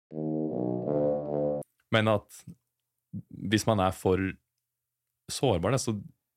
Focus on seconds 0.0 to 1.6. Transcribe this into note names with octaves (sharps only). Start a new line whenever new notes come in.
D#2
B1
D2
D2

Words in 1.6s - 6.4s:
Men at hvis man er for sårbar, da, så